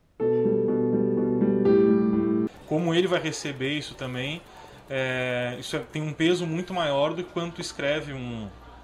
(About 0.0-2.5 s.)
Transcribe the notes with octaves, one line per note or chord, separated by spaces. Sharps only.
B2 A4
G3
B2
G3
B2
G3
A2 G4
G3
A2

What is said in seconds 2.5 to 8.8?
como ele vai receber isso também. É, isso é, tem um peso muito maior do que quando tu escreve um,